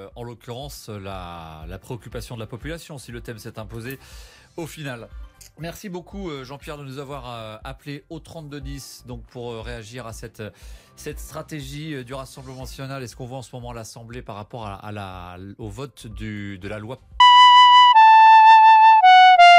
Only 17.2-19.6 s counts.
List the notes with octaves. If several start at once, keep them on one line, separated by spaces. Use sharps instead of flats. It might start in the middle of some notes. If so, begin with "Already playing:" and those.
Already playing: B5
A5
F#5
F5